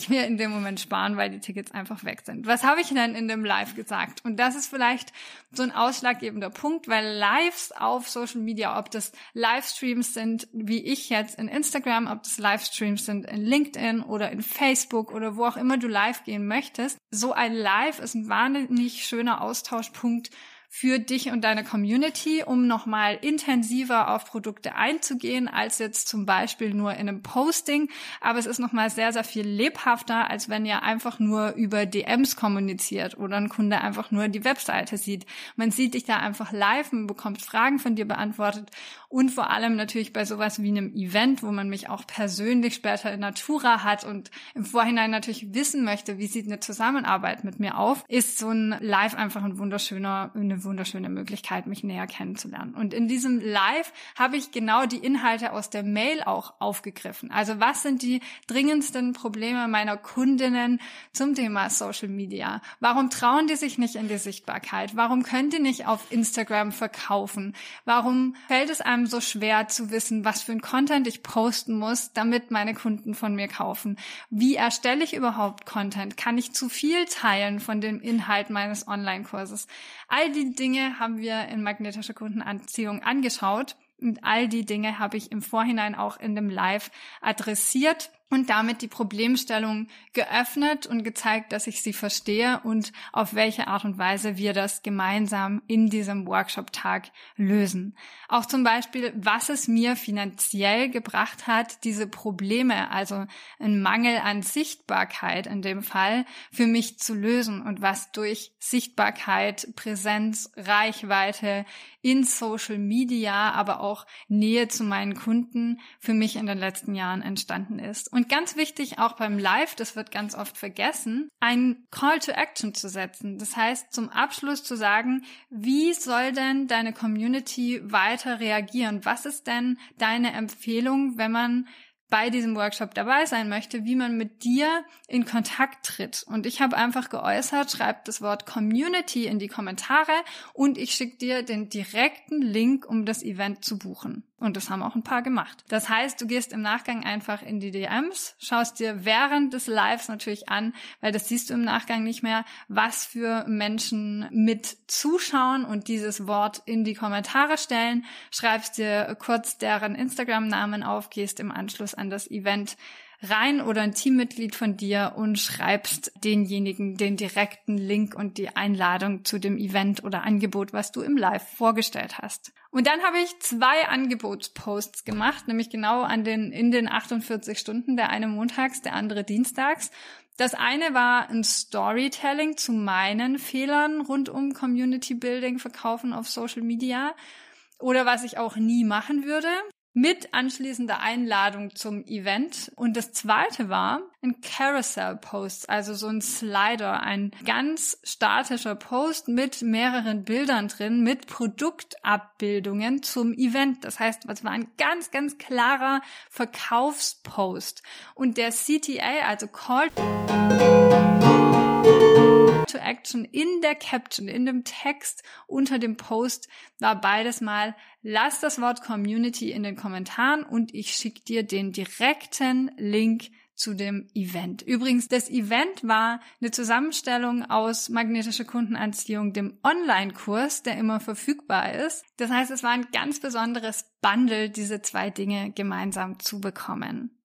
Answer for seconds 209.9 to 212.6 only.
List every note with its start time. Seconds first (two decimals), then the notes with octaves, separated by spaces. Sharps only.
209.97 G#2 F3 G#3
210.28 G#2 F3 G#3
210.50 C5
210.58 G#2 F3 G#3 B4
210.90 G#2 F3 G#3
211.21 D2 D3 F#3 A#3 G#4
211.52 D2 D3 F#3 A#3
211.84 D2 D3 F#3 A#3 A4
212.00 A4
212.15 D2 D3 F#3 A#3
212.47 D#3 F#3